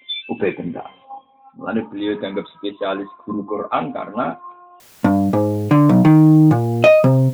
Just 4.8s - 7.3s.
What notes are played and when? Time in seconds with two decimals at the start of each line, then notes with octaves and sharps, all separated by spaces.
5.04 G2
5.33 G#2
5.71 D3
5.89 B1
6.05 D#3
6.51 A#2
6.84 D#5
7.04 C3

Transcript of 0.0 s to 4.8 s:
Ubay bin Ka'ab. Mulane beliau dianggap spesialis guru Quran karena